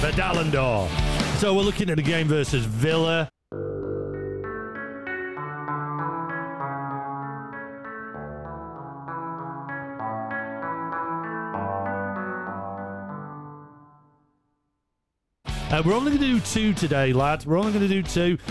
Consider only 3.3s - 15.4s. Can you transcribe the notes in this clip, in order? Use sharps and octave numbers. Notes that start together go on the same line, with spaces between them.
G1
G1
F#4
A3
C#4
F#4
D3
D3
E3
C#4
C#3
C#3
A3
C#4
A3
D2
E3
C#3
E3
C#3
C#4
A2
C#4
E3
E3
A3
G2
B3
F#3
G2
B3
D3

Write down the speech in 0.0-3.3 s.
The Dallon d'Or. So we're looking at the game versus Villa.